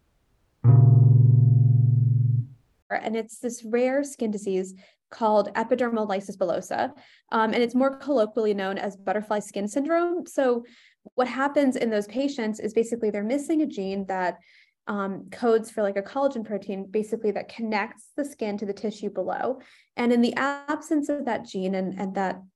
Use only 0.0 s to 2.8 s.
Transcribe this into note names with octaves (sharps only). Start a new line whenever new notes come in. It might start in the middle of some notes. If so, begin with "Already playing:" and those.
A#2 C#3